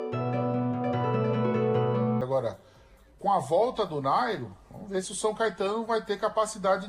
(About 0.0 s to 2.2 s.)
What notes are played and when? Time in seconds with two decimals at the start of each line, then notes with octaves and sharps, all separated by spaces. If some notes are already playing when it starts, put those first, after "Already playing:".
Already playing: B3 F#4 A4 D5
0.12 B2 E5
0.33 B3 D5
0.54 B3
0.73 B2
0.84 D5
0.93 B2 B4
1.04 A4
1.13 A3 E5
1.24 D5
1.33 A3 B4
1.44 F#4
1.54 B2 A4
1.74 B2 B4
1.94 A3 D5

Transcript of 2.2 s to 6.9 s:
Agora, com a volta do Nairo, vamos ver se o São Caetano vai ter capacidade